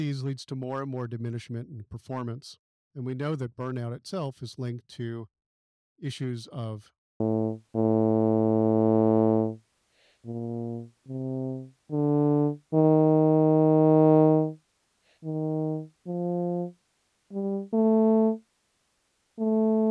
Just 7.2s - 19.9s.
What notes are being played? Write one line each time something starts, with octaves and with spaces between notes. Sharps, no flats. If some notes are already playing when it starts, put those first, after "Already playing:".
Already playing: A2
A2
A#2
C3
D3
D#3
D#3
F3
G3
A3
A3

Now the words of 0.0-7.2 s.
these leads to more and more diminishment in performance. And we know that burnout itself is linked to issues of